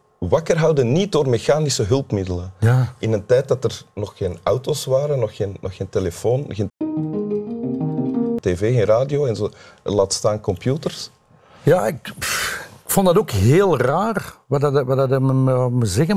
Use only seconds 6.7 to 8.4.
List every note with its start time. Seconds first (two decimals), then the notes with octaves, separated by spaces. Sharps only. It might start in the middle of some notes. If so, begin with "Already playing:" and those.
6.81 D#4
6.97 D#3
7.13 G#3
7.30 G#4
7.47 A#3
7.63 C3
7.80 D#3
7.97 C3
8.14 A#3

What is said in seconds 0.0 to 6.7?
wakker houden, niet door mechanische hulpmiddelen. Ja. In een tijd dat er nog geen auto's waren, nog geen, nog geen telefoon, geen